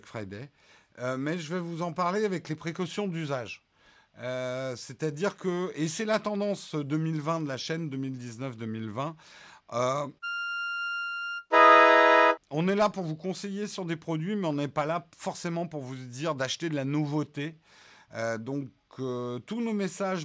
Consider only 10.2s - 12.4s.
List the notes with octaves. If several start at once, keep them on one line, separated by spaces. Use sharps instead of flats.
F6
E4 G#4 B4 D#5 A#5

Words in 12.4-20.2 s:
on est là pour vous conseiller sur des produits, mais on n'est pas là forcément pour vous dire d'acheter de la nouveauté. Euh, donc, tous nos messages